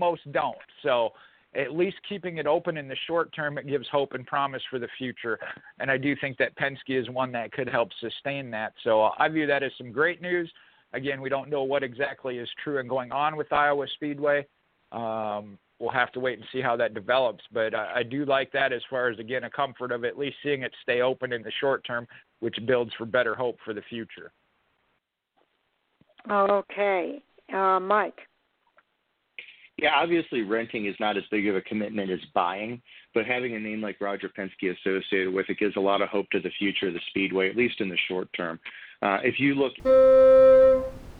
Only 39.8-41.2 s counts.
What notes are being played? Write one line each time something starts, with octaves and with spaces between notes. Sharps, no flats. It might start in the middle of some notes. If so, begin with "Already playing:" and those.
C4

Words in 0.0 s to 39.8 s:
most don't. So at least keeping it open in the short term, it gives hope and promise for the future. And I do think that Penske is one that could help sustain that. So I view that as some great news. Again, we don't know what exactly is true and going on with Iowa Speedway. Um, we'll have to wait and see how that develops. But I, I do like that as far as, again, a comfort of at least seeing it stay open in the short term, which builds for better hope for the future. Okay. Uh, Mike. Yeah, obviously renting is not as big of a commitment as buying, but having a name like Roger Penske associated with it gives a lot of hope to the future of the Speedway, at least in the short term. Uh, if you look